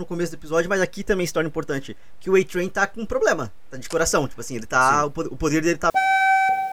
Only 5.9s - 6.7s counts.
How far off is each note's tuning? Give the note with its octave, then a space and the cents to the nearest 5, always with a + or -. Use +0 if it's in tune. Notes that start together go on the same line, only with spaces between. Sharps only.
G5 -35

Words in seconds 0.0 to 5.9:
no começo do episódio, mas aqui também se torna importante que o A-Train tá com um problema, tá de coração, tipo assim, ele tá, o, po- o poder dele tá